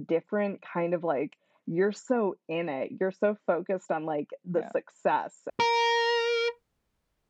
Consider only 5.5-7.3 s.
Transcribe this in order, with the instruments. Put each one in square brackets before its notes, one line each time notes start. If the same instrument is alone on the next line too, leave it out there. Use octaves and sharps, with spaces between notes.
[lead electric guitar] A#4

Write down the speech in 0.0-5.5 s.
different kind of like you're so in it. You're so focused on like the Yeah. success